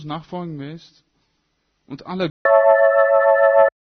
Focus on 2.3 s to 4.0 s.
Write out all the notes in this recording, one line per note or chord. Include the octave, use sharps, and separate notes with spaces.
C#5 E5 A5